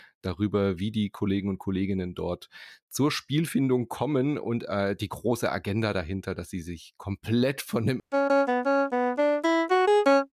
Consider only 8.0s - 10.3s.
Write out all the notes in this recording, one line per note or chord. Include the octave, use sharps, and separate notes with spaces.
C#4
C#4
B3
C#4
B3
D4
E4
F#4
G#4
C#4